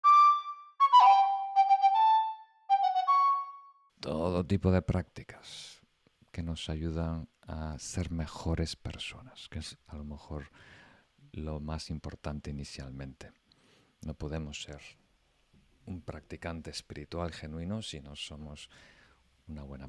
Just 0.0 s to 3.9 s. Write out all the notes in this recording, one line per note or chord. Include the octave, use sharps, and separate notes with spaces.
D6
C#6
B5
F#5
G5
G5
G5
G5
A5
G5
F#5
F#5
C#6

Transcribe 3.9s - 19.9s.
todo tipo de prácticas que nos ayudan a ser mejores personas, que es a lo mejor lo más importante inicialmente. No podemos ser un practicante espiritual genuino si no somos una buena